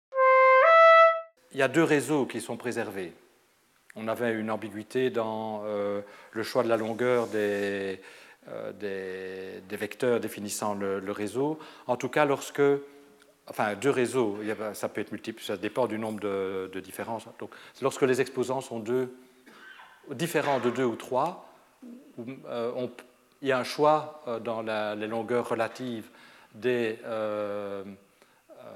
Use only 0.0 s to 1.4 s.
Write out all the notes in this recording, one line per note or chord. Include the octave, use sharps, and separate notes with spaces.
C5
E5